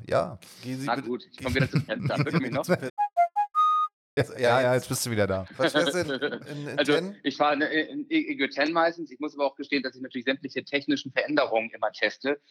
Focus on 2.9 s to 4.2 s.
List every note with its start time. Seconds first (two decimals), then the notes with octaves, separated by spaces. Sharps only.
2.98 G#5
3.17 F5
3.36 G#5
3.56 D#6